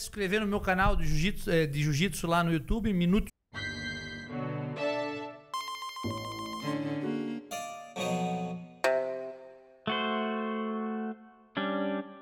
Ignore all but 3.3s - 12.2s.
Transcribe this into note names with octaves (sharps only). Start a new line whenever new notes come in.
G1 D#2 G6 B6 C7
B2 D3 F#3
D4 A4 D5 E5 A5
C6
A1 C#5
D3 C#4
A#3 F#4 G#4
D5 D#5 F5
F2 B2 F#3 B3 D#4
C3
A3 F#4 C5
G3 C#4 D4